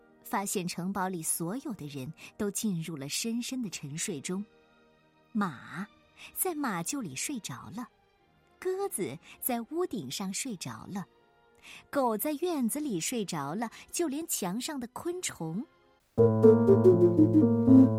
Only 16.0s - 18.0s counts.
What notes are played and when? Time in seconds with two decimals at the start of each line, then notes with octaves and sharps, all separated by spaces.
16.18 A2 A#4
16.43 A#3 A4
16.67 A2 G4
16.84 F#4
16.92 F3
17.01 F4
17.17 A2 D#4
17.34 D#4
17.41 A#3
17.67 A2 C4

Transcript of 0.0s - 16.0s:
发现城堡里所有的人都进入了深深的沉睡中，马在马厩里睡着了，鸽子在屋顶上睡着了，狗在院子里睡着了，就连墙上的昆虫